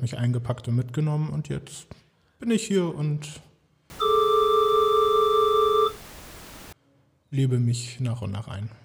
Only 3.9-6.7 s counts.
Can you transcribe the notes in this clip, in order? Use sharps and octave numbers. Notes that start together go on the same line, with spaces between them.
G#4 A4 D6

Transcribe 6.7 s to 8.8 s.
lebe mich nach und nach ein.